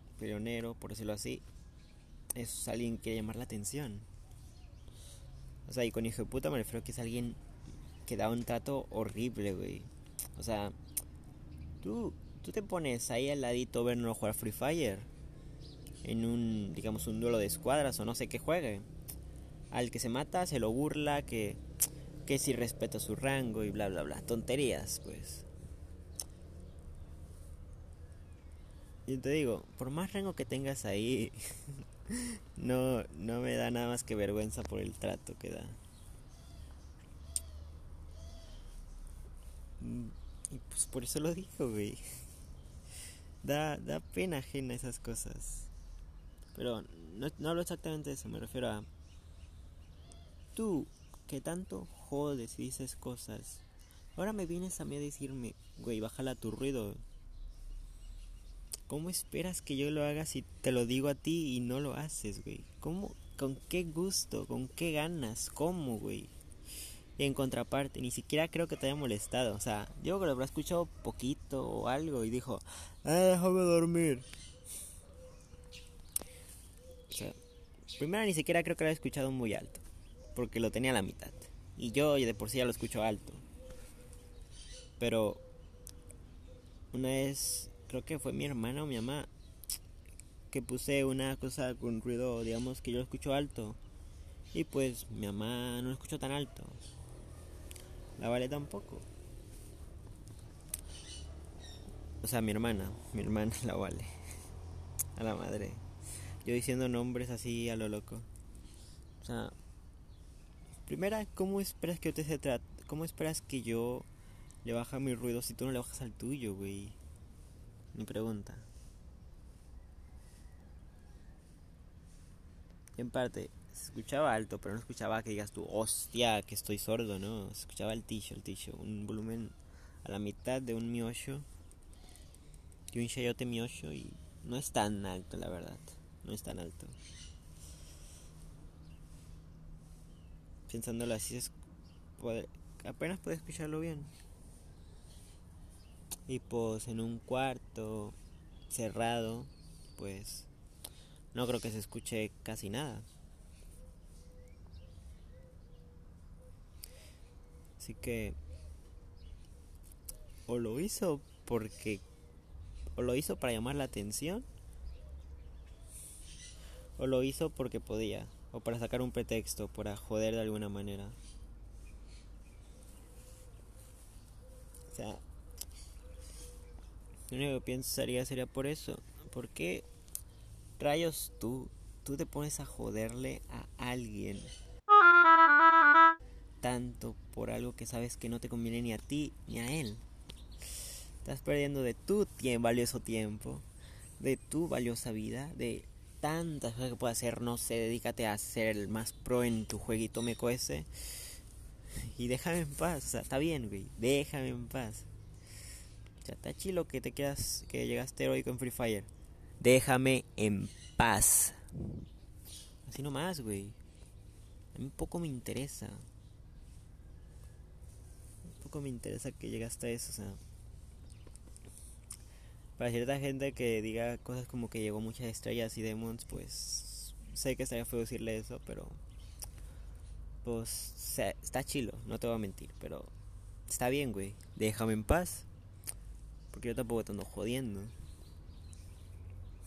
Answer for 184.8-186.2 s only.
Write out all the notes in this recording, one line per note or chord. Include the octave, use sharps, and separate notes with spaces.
G#4
F4
F4
E4
E4
D4
E4
E4
D4
E4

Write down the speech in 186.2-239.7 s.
tanto por algo que sabes que no te conviene ni a ti ni a él? Estás perdiendo de tu tiempo, valioso tiempo, de tu valiosa vida, de tantas cosas que puedes hacer. No sé, dedícate a ser el más pro en tu jueguito me ese. Y déjame en paz. O sea, está bien, güey. Déjame en paz. Sea, está chilo que te quedas, que llegaste heroico en Free Fire. Déjame en paz. Así nomás, güey. A mí un poco me interesa. Un poco me interesa que llegaste a eso, o sea. Para cierta gente que diga cosas como que llegó muchas estrellas y demons, pues sé que estaría feo decirle eso, pero pues está chilo, no te voy a mentir, pero está bien, güey. Déjame en paz. Porque yo tampoco te ando jodiendo.